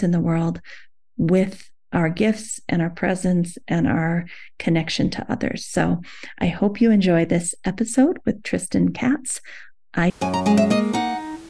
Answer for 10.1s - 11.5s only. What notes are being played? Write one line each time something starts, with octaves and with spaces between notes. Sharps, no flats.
F#2 G#5
A#5
G#3 G#5
E5
A#3 D#5
D#4 F#5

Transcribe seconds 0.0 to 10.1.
in the world with our gifts and our presence and our connection to others. So I hope you enjoy this episode with Tristan Katz. I